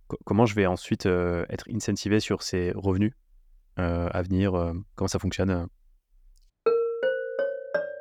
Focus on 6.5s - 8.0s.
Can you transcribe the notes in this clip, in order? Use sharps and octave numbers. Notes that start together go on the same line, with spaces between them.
A#4
C5
C#5
D5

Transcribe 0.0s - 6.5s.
comment je vais ensuite être incentivé sur ces revenus à venir Comment ça fonctionne